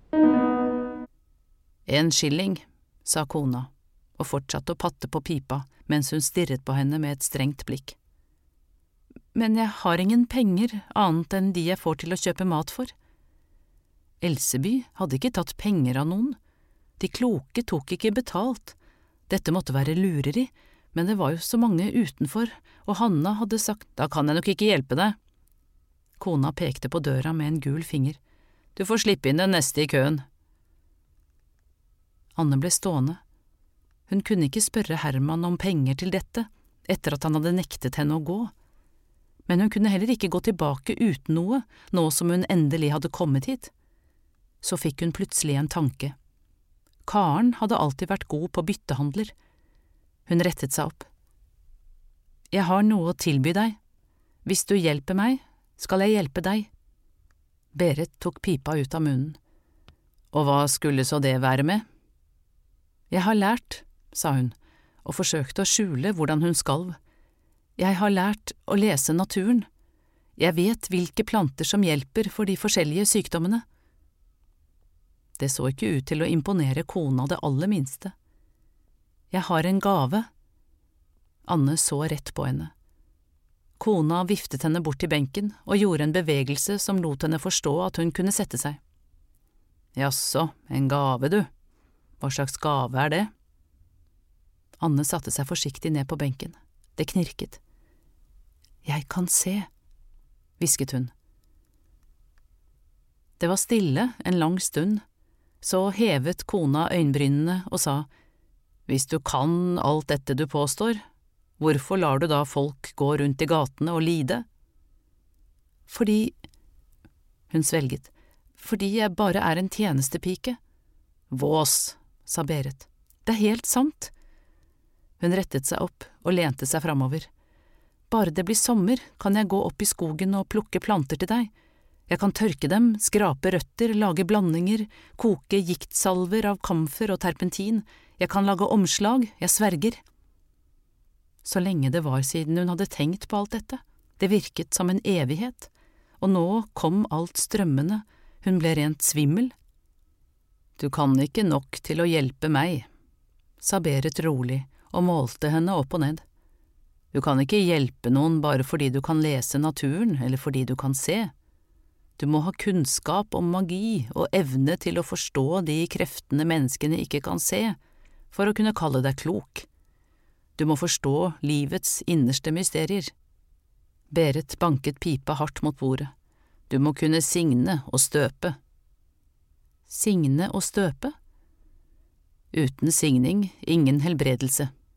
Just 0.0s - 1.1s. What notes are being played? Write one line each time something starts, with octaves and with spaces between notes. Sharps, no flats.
D#4
B3
B3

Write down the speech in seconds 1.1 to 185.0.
En skilling, sa kona og fortsatte å patte på pipa mens hun stirret på henne med et strengt blikk. Men jeg har ingen penger annet enn de jeg får til å kjøpe mat for. Elseby hadde ikke tatt penger av noen, de kloke tok ikke betalt, dette måtte være lureri, men det var jo så mange utenfor, og Hanna hadde sagt da kan jeg nok ikke hjelpe deg. Kona pekte på døra med en gul finger. Du får slippe inn den neste i køen. Anne ble stående. Hun kunne ikke spørre Herman om penger til dette, etter at han hadde nektet henne å gå. Men hun kunne heller ikke gå tilbake uten noe, nå som hun endelig hadde kommet hit. Så fikk hun plutselig en tanke. Karen hadde alltid vært god på byttehandler. Hun rettet seg opp. Jeg har noe å tilby deg. Hvis du hjelper meg, skal jeg hjelpe deg. Berit tok pipa ut av munnen. Og hva skulle så det være med? Jeg har lært, sa hun, og forsøkte å skjule hvordan hun skalv. Jeg har lært å lese naturen. Jeg vet hvilke planter som hjelper for de forskjellige sykdommene. Det så ikke ut til å imponere kona det aller minste. Jeg har en gave. Anne så rett på henne. Kona viftet henne bort til benken og gjorde en bevegelse som lot henne forstå at hun kunne sette seg. Jaså, en gave, du. Hva slags gave er det? Anne satte seg forsiktig ned på benken. Det knirket. Jeg kan se, hvisket hun. Det var stille en lang stund, så hevet kona øyenbrynene og sa, Hvis du kan alt dette du påstår, hvorfor lar du da folk gå rundt i gatene og lide? Fordi… Hun svelget. Fordi jeg bare er en tjenestepike. Vås, sa Berit. Det er helt sant. Hun rettet seg opp og lente seg framover. Bare det blir sommer, kan jeg gå opp i skogen og plukke planter til deg. Jeg kan tørke dem, skrape røtter, lage blandinger, koke giktsalver av kamfer og terpentin, jeg kan lage omslag, jeg sverger. Så lenge det var siden hun hadde tenkt på alt dette, det virket som en evighet, og nå kom alt strømmende, hun ble rent svimmel. Du kan ikke nok til å hjelpe meg, sa Berit rolig og målte henne opp og ned. Du kan ikke hjelpe noen bare fordi du kan lese naturen eller fordi du kan se. Du må ha kunnskap om magi og evne til å forstå de kreftene menneskene ikke kan se, for å kunne kalle deg klok. Du må forstå livets innerste mysterier. Berit banket pipa hardt mot bordet. Du må kunne signe og støpe. Signe og støpe? Uten signing ingen helbredelse,